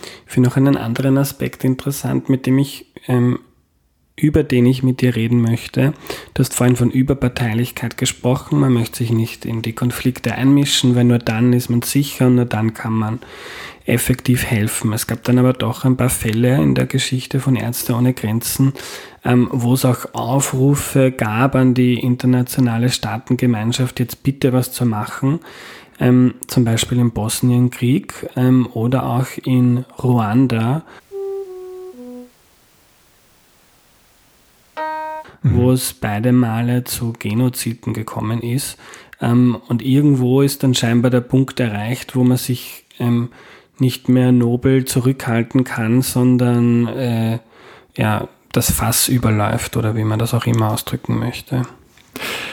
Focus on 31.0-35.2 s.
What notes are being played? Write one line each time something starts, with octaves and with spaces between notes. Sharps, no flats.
G4
F#4
B3
D#4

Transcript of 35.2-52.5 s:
mhm. wo es beide Male zu Genoziden gekommen ist. Ähm, und irgendwo ist dann scheinbar der Punkt erreicht, wo man sich ähm, nicht mehr nobel zurückhalten kann, sondern äh, ja, das Fass überläuft oder wie man das auch immer ausdrücken möchte.